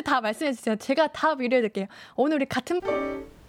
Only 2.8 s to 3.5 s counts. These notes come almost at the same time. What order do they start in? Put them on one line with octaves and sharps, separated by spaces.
G4 A4 D5 D#4 C#4